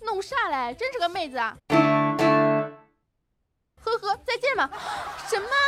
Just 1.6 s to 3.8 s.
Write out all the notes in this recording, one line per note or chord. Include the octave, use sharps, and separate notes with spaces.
D3 A3 E4
D3 A3 E4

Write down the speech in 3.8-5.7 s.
呵呵，再见吧。什么？